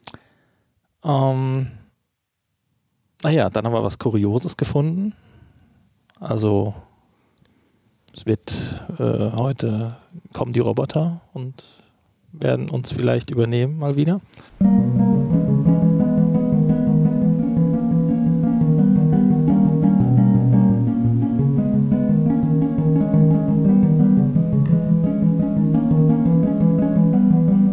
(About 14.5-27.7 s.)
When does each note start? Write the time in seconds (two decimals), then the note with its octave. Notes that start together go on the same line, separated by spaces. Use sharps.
14.61 G3 A#3
14.78 B2
14.96 G3 A#3
15.12 C#3
15.30 E3 G#3 C#4
15.48 C#3
15.65 E3 G#3 C#4
15.82 E3
16.00 G#3 B3
16.17 E3
16.34 G#3 B3
16.52 D#3
16.69 G#3 B3
16.87 D#3
17.05 G#3 B3
17.22 E3
17.39 A#3 C#4
17.57 E3
17.73 A#3 C#4
17.91 E3
18.09 A#3 C#4
18.26 E3
18.43 A#3 C#4
18.61 D#3
18.78 G3 B3
18.96 D#3
19.13 G3 B3
19.30 D#3
19.48 G3 A#3 C#4
19.65 D#3
19.82 G3 A#3 C#4
20.00 B2
20.17 G3 A#3 C#4
20.35 B2
20.52 G3 A#3 C#4
20.69 A#2
20.87 A#3 C#4
21.04 A#2
21.21 A#3 C#4
21.39 C#3
21.57 G#3 B3
21.74 C#3
21.92 G#3 B3
22.09 D#3
22.26 A#3 C#4
22.43 D#3
22.61 A#3 C#4
22.78 D#3
22.96 G#3 C#4
23.14 D#3
23.31 G#3 C#4
23.48 D#3
23.65 G3 B3
23.83 D#3
24.00 G3 B3
24.17 C#3
24.35 E3 G#3
24.53 C#3
24.69 E3 G#3
24.87 E3
25.04 G#3 C#4
25.22 E3
25.39 G#3 C#4
25.56 D#3
25.74 A#3 C#4
25.91 D#3
26.09 A#3 C#4
26.26 E3
26.43 G#3 C#4
26.60 E3
26.78 G#3 C#4
26.96 E3
27.13 G3 B3
27.30 E3
27.48 G3 B3